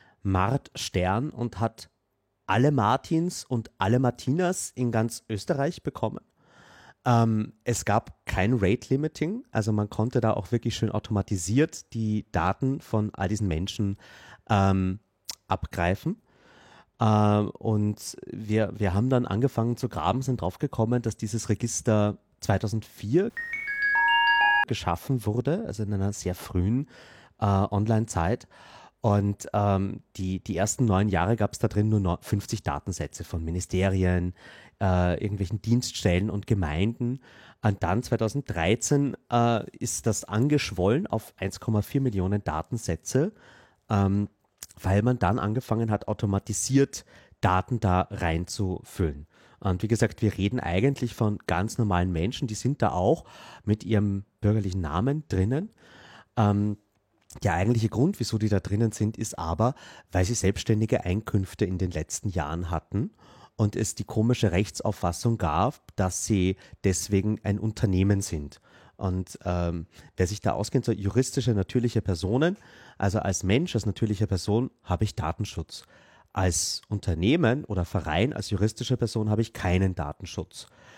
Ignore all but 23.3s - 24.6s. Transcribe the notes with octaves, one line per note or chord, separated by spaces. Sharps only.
A#6
C#7
G#6
G#6
A#5
F7
G#6
G#5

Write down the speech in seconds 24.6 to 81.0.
geschaffen wurde, also in einer sehr frühen äh, Online-Zeit. Und ähm, die, die ersten neun Jahre gab es da drin nur 50 Datensätze von Ministerien, äh, irgendwelchen Dienststellen und Gemeinden. Und dann 2013 äh, ist das angeschwollen auf 1,4 Millionen Datensätze, ähm, weil man dann angefangen hat, automatisiert Daten da reinzufüllen. Und wie gesagt, wir reden eigentlich von ganz normalen Menschen, die sind da auch mit ihrem bürgerlichen Namen drinnen. Ähm, der eigentliche Grund, wieso die da drinnen sind, ist aber, weil sie selbstständige Einkünfte in den letzten Jahren hatten und es die komische Rechtsauffassung gab, dass sie deswegen ein Unternehmen sind. Und ähm, wer sich da auskennt, so juristische, natürliche Personen, also als Mensch, als natürliche Person habe ich Datenschutz. Als Unternehmen oder Verein, als juristische Person habe ich keinen Datenschutz.